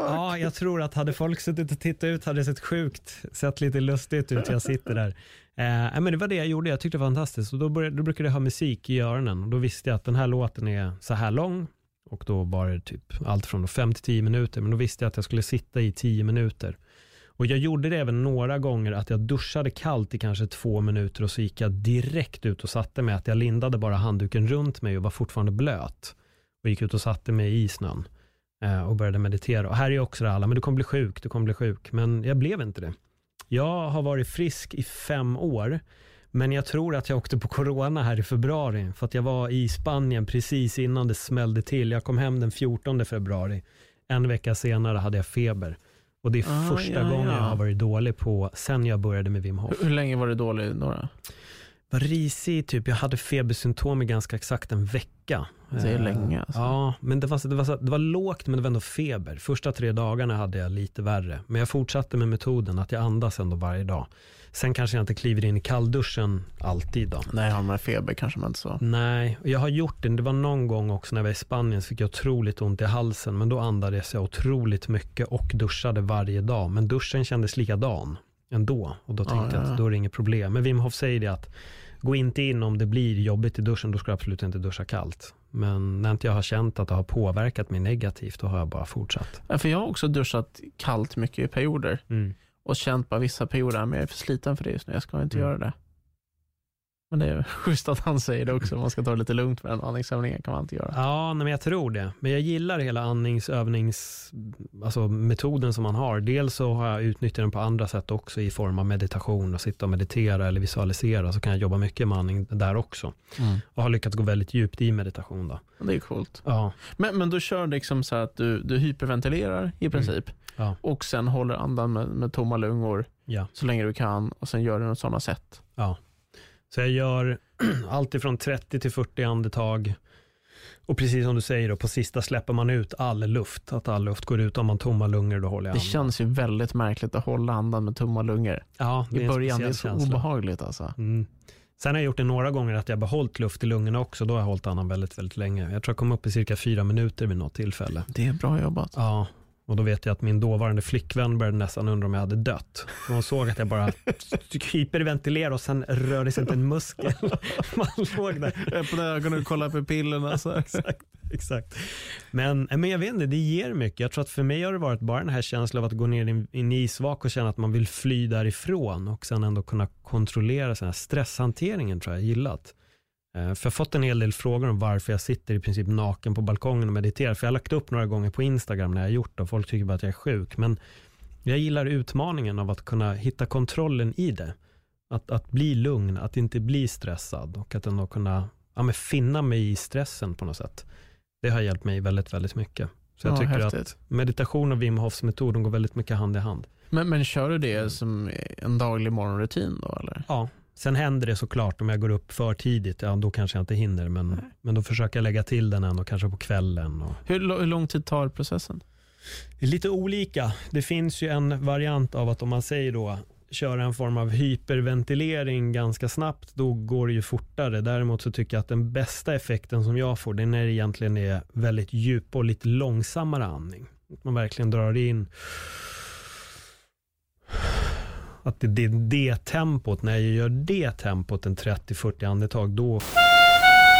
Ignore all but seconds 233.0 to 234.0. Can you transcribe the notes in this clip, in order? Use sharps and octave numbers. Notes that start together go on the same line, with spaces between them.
F5
F#5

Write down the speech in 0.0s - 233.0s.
Ja, jag tror att hade folk suttit och tittat ut hade det sett sjukt, sett lite lustigt ut. Jag sitter där. Eh, men det var det jag gjorde, jag tyckte det var fantastiskt. Och då, började, då brukade jag ha musik i öronen och då visste jag att den här låten är så här lång och då var det typ allt från 5 till 10 minuter, men då visste jag att jag skulle sitta i 10 minuter. Och jag gjorde det även några gånger att jag duschade kallt i kanske två minuter och så gick jag direkt ut och satte mig, att jag lindade bara handduken runt mig och var fortfarande blöt. Och gick ut och satte mig i snön eh, och började meditera. Och här är också det alla, men du kommer bli sjuk, du kommer bli sjuk. Men jag blev inte det. Jag har varit frisk i fem år, men jag tror att jag åkte på corona här i februari, för att jag var i Spanien precis innan det smällde till. Jag kom hem den 14 februari. En vecka senare hade jag feber. Och det är Ah, första ja, gången ja. jag har varit dålig på, sen jag började med Wim Hof. Hur, hur länge var du dålig då? då? Var risig, typ. Jag hade febersymptom i ganska exakt en vecka. Det är Eh, länge, alltså. Ja, men det var, det, var, det var lågt men det var ändå feber. Första tre dagarna hade jag lite värre. Men jag fortsatte med metoden att jag andas ändå varje dag. Sen kanske jag inte kliver in i kallduschen alltid då. Nej, har man feber kanske man inte så. Nej, jag har gjort det. Det var någon gång också när jag var i Spanien så fick jag otroligt ont i halsen. Men då andades jag otroligt mycket och duschade varje dag. Men duschen kändes likadan ändå. Och då tänkte Ja, jag ja. att då är det inget problem. Men Wim Hof säger det att gå inte in om det blir jobbigt i duschen. Då ska du absolut inte duscha kallt. Men när inte jag har känt att det har påverkat mig negativt, då har jag bara fortsatt. Ja, För jag har också duschat kallt mycket i perioder och känt bara vissa perioder, men jag är för sliten för det just nu, jag ska inte Mm. göra det. Men det är schysst att han säger det också, man ska ta det lite lugnt med den andningsövningen kan man inte göra. Ja, men jag tror det. Men jag gillar hela andningsövnings, alltså metoden som man har. Dels så har jag utnyttjat den på andra sätt också i form av meditation och sitta och meditera eller visualisera. Så kan jag jobba mycket med andning där också. Mm. Och har lyckats gå väldigt djupt i meditation. Då. Det är coolt. Ja, Men, men du kör liksom så att du, du hyperventilerar i princip ja, och sen håller andan med, med tomma lungor ja, så länge du kan och sen gör du något sådana sätt. ja. Så jag gör allt ifrån 30 till 40 andetag. Och precis som du säger, då, på sista släpper man ut all luft. Att all luft går ut. Om man tomma lungor, då håller jag Det andan. känns ju väldigt märkligt att hålla andan med tomma lungor. ja, det I början, det är så känsla. obehagligt alltså. Mm. Sen har jag gjort det några gånger att jag behållit luft i lungorna också. Då har jag hållit andan väldigt, väldigt länge. Jag tror jag kom upp i cirka fyra minuter vid något tillfälle. Det är bra jobbat. Ja, och då vet jag att min dåvarande flickvän började nästan undra om jag hade dött. För hon såg att jag bara hyperventilerade och sen rörde sig inte en muskel. Man låg där. Öppna ögonen och kolla på pillerna. Så. Exakt, exakt. Men, men jag vet inte, det ger mycket. Jag tror att för mig har det varit bara den här känslan av att gå ner i en- isvak och känna att man vill fly därifrån och sen ändå kunna kontrollera den här stresshanteringen tror jag jag gillat. Eh, För jag har fått en hel del frågor om varför jag sitter i princip naken på balkongen och mediterar. För jag har lagt upp några gånger på Instagram när jag har gjort det och folk tycker bara att jag är sjuk. Men jag gillar utmaningen av att kunna hitta kontrollen i det. Att, att bli lugn, att inte bli stressad och att ändå kunna ja, men finna mig i stressen på något sätt. Det har hjälpt mig väldigt, väldigt mycket. Så jag Ja, tycker häftigt. att meditation och Wim Hofs metod, de går väldigt mycket hand i hand. Men, men kör du det som en daglig morgonrutin då eller? Ja, sen händer det såklart om jag går upp för tidigt, ja då kanske jag inte hinner, men, men då försöker jag lägga till den ändå, kanske på kvällen. Och, Hur, hur lång tid tar processen? Det är lite olika. Det finns ju en variant av att om man säger då köra en form av hyperventilering ganska snabbt, då går det ju fortare. Däremot så tycker jag att den bästa effekten som jag får, det är när det egentligen är väldigt djup och lite långsammare andning. Att man verkligen drar in att det, det är det tempot, när jag gör det tempot en 30-40 andetag, då